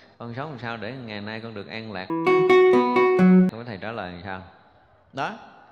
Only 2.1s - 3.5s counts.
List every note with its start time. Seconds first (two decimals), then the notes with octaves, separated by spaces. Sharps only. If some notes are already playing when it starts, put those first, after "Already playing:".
Already playing: E3
2.27 F#4
2.50 F#4
2.73 B3
2.96 F#4
3.19 F#3